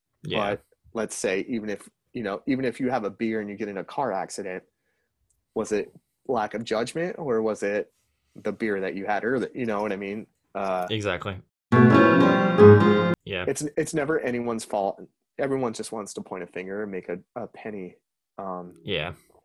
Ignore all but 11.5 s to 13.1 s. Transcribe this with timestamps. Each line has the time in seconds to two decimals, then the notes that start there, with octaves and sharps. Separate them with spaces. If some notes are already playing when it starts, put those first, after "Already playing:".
11.72 B2 A3
11.90 F3 C#4 E4
12.20 F3 G3
12.58 G#2 G#4
12.80 F3